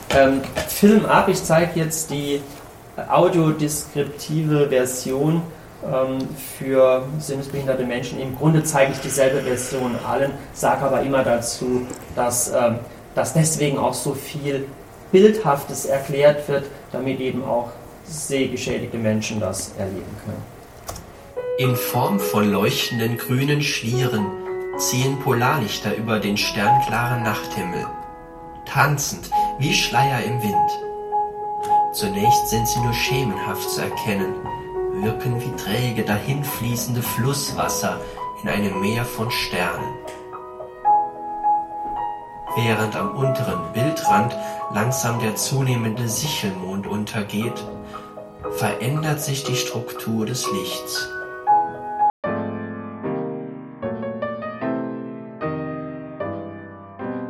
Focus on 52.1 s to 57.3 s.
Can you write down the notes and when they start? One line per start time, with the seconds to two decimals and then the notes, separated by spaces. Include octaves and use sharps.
52.24 G#2 F3 A3 C4 D5
53.03 C3 D#3 G3 A#3
53.82 A#2 F#3 A3 C#5
54.02 C#5
54.22 D5
54.42 D#5
54.61 C3 E3 A3 C4 E5
55.41 F2 C3 D#3 D#5
56.20 G2 E3 G#3 D5
56.99 B2 G3 C4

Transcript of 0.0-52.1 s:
ähm, Film ab. Ich zeige jetzt die audiodeskriptive Version ähm, für sinnesbehinderte Menschen. Im Grunde zeige ich dieselbe Version allen, sage aber immer dazu, dass, ähm, dass deswegen auch so viel Bildhaftes erklärt wird, damit eben auch sehgeschädigte Menschen das erleben können. In Form von leuchtenden grünen Schlieren ziehen Polarlichter über den sternklaren Nachthimmel, tanzend wie Schleier im Wind. Zunächst sind sie nur schemenhaft zu erkennen, wirken wie träge dahinfließende Flusswasser in einem Meer von Sternen. Während am unteren Bildrand langsam der zunehmende Sichelmond untergeht, verändert sich die Struktur des Lichts.